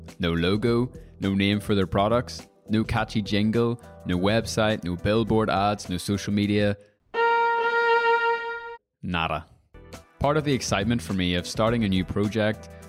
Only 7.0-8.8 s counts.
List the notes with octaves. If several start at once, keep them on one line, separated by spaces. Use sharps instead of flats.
A#4
A#4